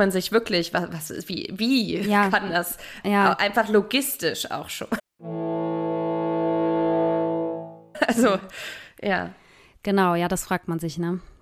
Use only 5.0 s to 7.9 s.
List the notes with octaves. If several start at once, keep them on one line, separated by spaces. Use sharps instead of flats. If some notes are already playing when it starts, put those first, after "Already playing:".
A2 E3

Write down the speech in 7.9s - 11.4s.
Also, ja. Genau, ja, das fragt man sich, ne?